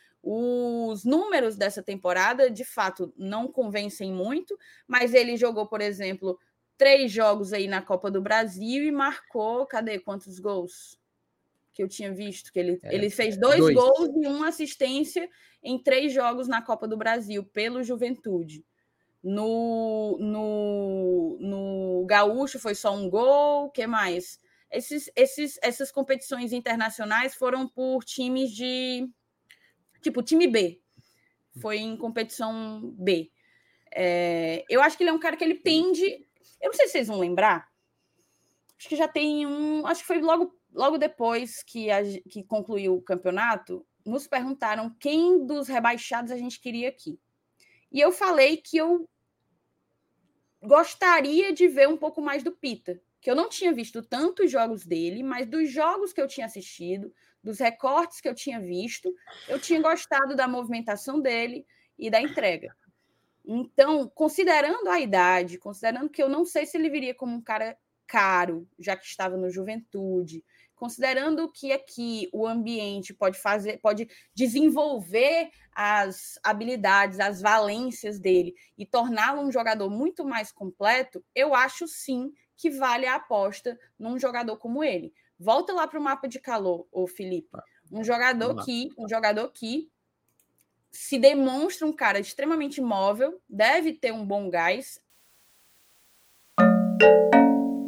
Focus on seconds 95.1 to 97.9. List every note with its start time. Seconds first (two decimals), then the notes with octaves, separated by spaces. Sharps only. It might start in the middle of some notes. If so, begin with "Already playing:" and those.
96.58 F#3 A3 C#5
97.00 A4 C5 D5 G#5
97.33 A#3 C#4 C#5 D#5 F5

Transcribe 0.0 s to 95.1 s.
Os números dessa temporada, de fato, não convencem muito, mas ele jogou, por exemplo, três jogos aí na Copa do Brasil e marcou, cadê quantos gols? Que eu tinha visto, que ele, é, ele fez dois, dois gols e uma assistência em três jogos na Copa do Brasil pelo Juventude. No, no, no Gaúcho foi só um gol, o que mais? Esses, esses, essas competições internacionais foram por times de. Tipo, time B. Foi em competição B. É, eu acho que ele é um cara que ele pende. Eu não sei se vocês vão lembrar. Acho que já tem um. Acho que foi logo, logo depois que, a, que concluiu o campeonato. Nos perguntaram quem dos rebaixados a gente queria aqui. E eu falei que eu gostaria de ver um pouco mais do Pita. que eu não tinha visto tantos jogos dele, mas dos jogos que eu tinha assistido, dos recortes que eu tinha visto, eu tinha gostado da movimentação dele e da entrega. Então, considerando a idade, considerando que eu não sei se ele viria como um cara caro, já que estava no Juventude, considerando que aqui o ambiente pode fazer, pode desenvolver as habilidades, as valências dele e torná-lo um jogador muito mais completo, eu acho sim que vale a aposta num jogador como ele. Volta lá para o mapa de calor, o Felipe. Um jogador que, um jogador que se demonstra um cara extremamente móvel, deve ter um bom gás.